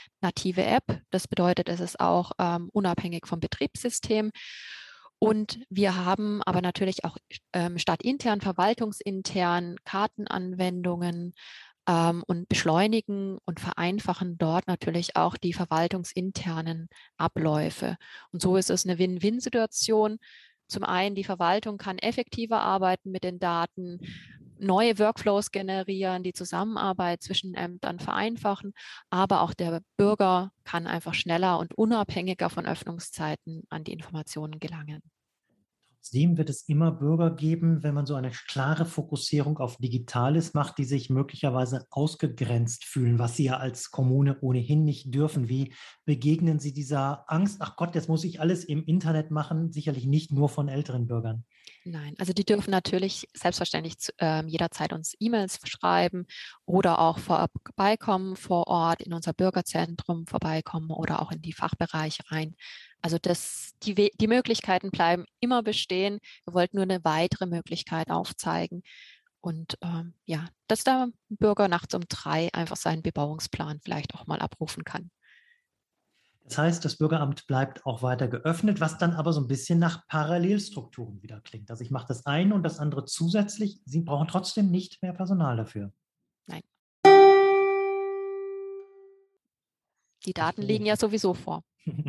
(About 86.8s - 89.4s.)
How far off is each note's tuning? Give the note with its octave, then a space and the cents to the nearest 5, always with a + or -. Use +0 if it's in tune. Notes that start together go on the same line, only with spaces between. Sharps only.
G4 -5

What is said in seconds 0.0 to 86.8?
native App. Das bedeutet, es ist auch ähm, unabhängig vom Betriebssystem. Und wir haben aber natürlich auch ähm, stadtintern, verwaltungsintern Kartenanwendungen ähm, und beschleunigen und vereinfachen dort natürlich auch die verwaltungsinternen Abläufe. Und so ist es eine Win-Win-Situation. Zum einen, die Verwaltung kann effektiver arbeiten mit den Daten, neue Workflows generieren, die Zusammenarbeit zwischen Ämtern vereinfachen, aber auch der Bürger kann einfach schneller und unabhängiger von Öffnungszeiten an die Informationen gelangen. Trotzdem wird es immer Bürger geben, wenn man so eine klare Fokussierung auf Digitales macht, die sich möglicherweise ausgegrenzt fühlen, was sie ja als Kommune ohnehin nicht dürfen. Wie begegnen Sie dieser Angst? Ach Gott, jetzt muss ich alles im Internet machen, sicherlich nicht nur von älteren Bürgern. Nein, also die dürfen natürlich selbstverständlich zu, äh, jederzeit uns E-Mails schreiben oder auch vorbeikommen vor Ort in unser Bürgerzentrum vorbeikommen oder auch in die Fachbereiche rein. Also das, die, die Möglichkeiten bleiben immer bestehen. Wir wollten nur eine weitere Möglichkeit aufzeigen. Und ähm, ja, dass der Bürger nachts um drei einfach seinen Bebauungsplan vielleicht auch mal abrufen kann. Das heißt, das Bürgeramt bleibt auch weiter geöffnet, was dann aber so ein bisschen nach Parallelstrukturen wieder klingt. Also ich mache das eine und das andere zusätzlich. Sie brauchen trotzdem nicht mehr Personal dafür.